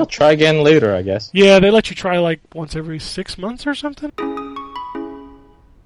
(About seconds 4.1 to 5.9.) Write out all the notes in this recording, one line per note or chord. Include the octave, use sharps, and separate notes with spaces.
C#4 E4 G#4 D#6
D#6
C#6
B5
C#4 E4 G#4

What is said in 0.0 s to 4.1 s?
You'll try again later, I guess. Yeah, they let you try like once every six months or something.